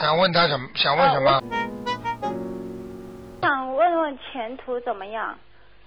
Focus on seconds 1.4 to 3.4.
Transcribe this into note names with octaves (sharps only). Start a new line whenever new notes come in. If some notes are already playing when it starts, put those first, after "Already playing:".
Already playing: A#2 G#3 B3
G#3 B3 A#4
A#1 B4
A#4
A#2 F#3 C#4 G#4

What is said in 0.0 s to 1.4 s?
想问他什么？想问什呃，我？